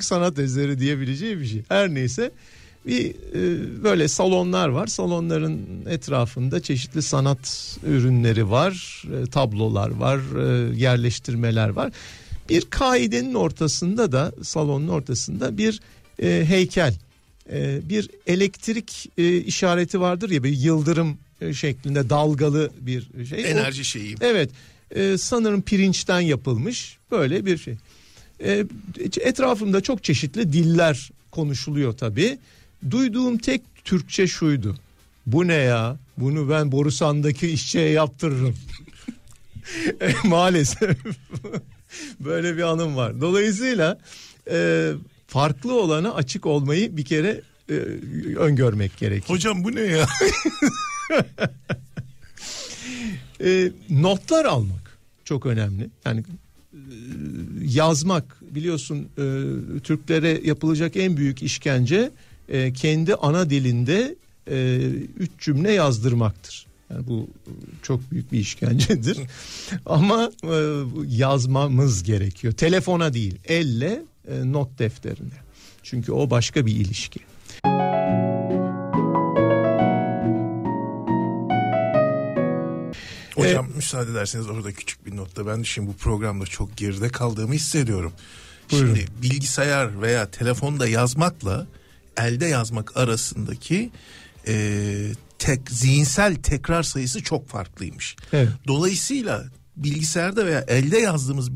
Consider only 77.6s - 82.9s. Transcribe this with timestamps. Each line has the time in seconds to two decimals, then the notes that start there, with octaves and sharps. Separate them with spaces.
77.64 C#3 F#3 C#4 G#4 G#5
77.79 F#5
77.93 E5
78.07 A#2 F#3 C#4
78.50 F#3 C#4 F#4
78.93 E3 A#3 C#4 G#4 B5
79.15 B5
79.36 A#2 A#3 E4 A#4 C#5
79.50 C#5
79.64 E5
79.78 B2 F#3 A#3 D#4 F#5
80.22 A#2 A#3 E4
80.65 G#3 C#4 F#4 A#5
81.07 B2 F#3 A#3 E4 A#5
81.50 A#2 G#3 C#4 F#5
81.73 E5
81.94 C#3 G#3 C#4 D#5
82.36 E3 B3 F#4 C#5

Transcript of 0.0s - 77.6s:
sanat eseri diyebileceği bir şey. Her neyse bir e, böyle salonlar var. Salonların etrafında çeşitli sanat ürünleri var, e, tablolar var, e, yerleştirmeler var. Bir kaidenin ortasında da salonun ortasında bir heykel, bir elektrik işareti vardır ya bir yıldırım şeklinde dalgalı bir şey. O- Enerji şeyi. Evet sanırım pirinçten yapılmış böyle bir şey. Etrafımda çok çeşitli diller konuşuluyor tabi. Duyduğum tek Türkçe şuydu. Bu ne ya? Bunu ben Borusan'daki işçiye yaptırırım. E, Maalesef. böyle bir anım var. Dolayısıyla e, farklı olana açık olmayı bir kere e, öngörmek gerekiyor. Hocam bu ne ya? E, notlar almak çok önemli. Yani e, yazmak biliyorsun e, Türklere yapılacak en büyük işkence e, kendi ana dilinde e, üç cümle yazdırmaktır. Yani bu e, çok büyük bir işkencedir. Ama e, yazmamız gerekiyor. Telefona değil, elle e, not defterine. Çünkü o başka bir ilişki.